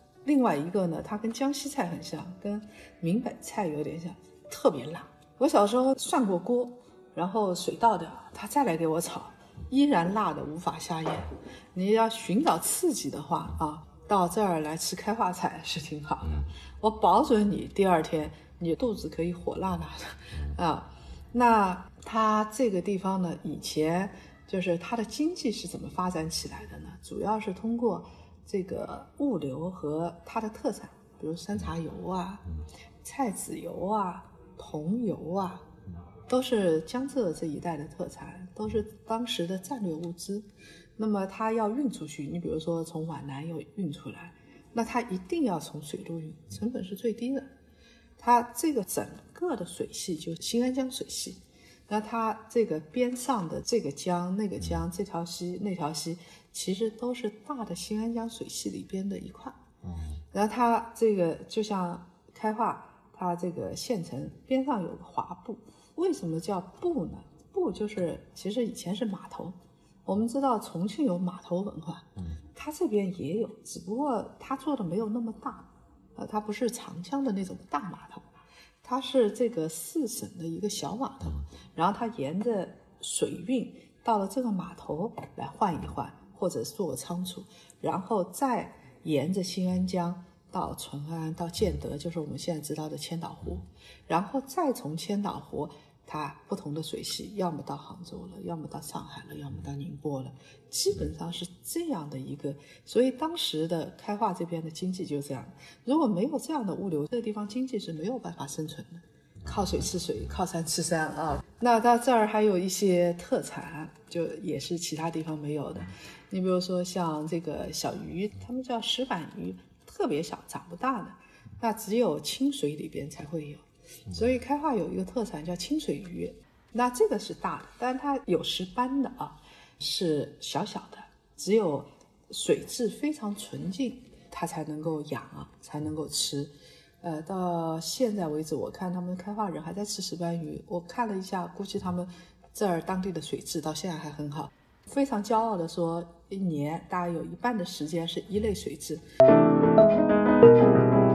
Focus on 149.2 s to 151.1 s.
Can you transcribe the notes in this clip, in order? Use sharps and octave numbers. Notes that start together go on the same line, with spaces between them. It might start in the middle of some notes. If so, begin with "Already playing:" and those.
Already playing: C3 E5
E3 A3 D4
C3
E3 A3 D4
G#3 E5
B3 D#4
G#3
B3 D#4
B2 A#4
G3 C4 E4 G#4
B2
G3 C4 E4 G#4